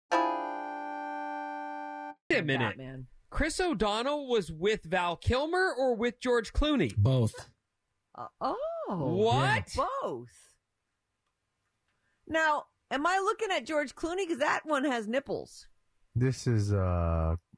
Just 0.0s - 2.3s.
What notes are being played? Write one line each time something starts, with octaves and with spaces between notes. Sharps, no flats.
F3 D4 E4 G#4 G5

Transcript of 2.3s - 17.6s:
Wait a of minute. Batman. Chris O'Donnell was with Val Kilmer or with George Clooney? Both. Uh, oh. What? Both. Now, am I looking at George Clooney? Because that one has nipples. This is uh